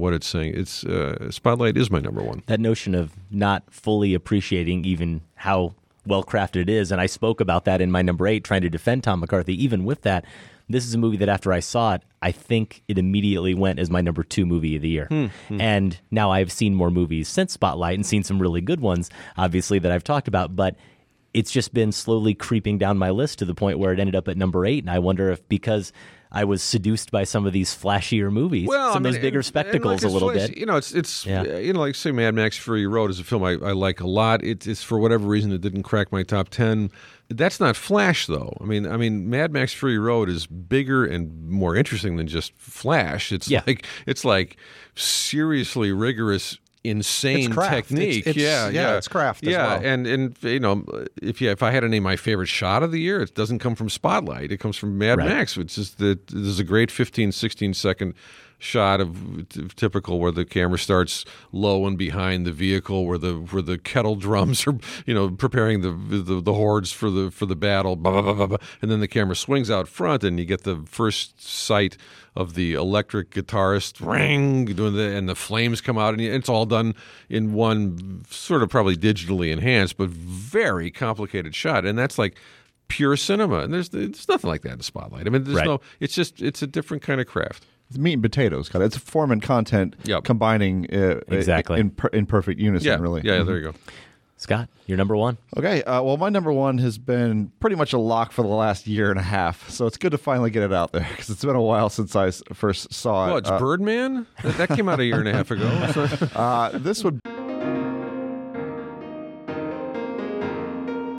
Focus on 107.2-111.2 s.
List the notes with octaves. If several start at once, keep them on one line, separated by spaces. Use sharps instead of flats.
A#3
C4
D#4
C2 C3 D#3 F4
A#3
C4
A#3
C4
D#2 D#3 A#3
A#3
D#4
F2 D#3 D#4
C4
A#3
G#3
F2 D#3 A#3
A#4